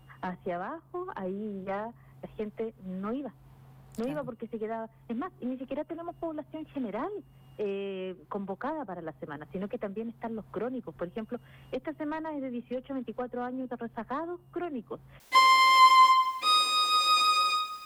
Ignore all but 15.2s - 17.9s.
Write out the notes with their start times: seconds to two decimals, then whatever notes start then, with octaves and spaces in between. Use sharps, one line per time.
15.33 C6
16.44 D#6